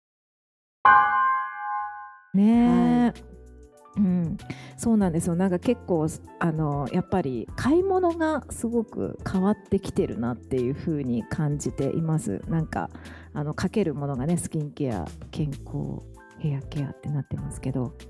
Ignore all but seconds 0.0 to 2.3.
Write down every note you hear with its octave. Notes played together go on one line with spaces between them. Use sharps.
G#5 C6 D6 F#6 G6